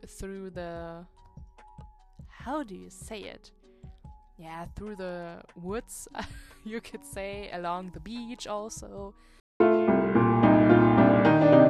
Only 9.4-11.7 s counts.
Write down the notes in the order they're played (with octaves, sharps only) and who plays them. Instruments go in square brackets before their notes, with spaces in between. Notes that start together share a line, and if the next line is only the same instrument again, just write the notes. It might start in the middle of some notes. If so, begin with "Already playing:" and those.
[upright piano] A3 F4
C2
A#2
C2 D#4
A#2 F4
C2 D4
D#3 D#4
D4
C3 D#4